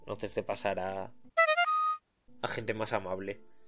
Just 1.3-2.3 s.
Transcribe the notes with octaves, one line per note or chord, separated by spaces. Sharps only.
E5
D#5
F5
D#6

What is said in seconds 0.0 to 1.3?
Antes de pasar a,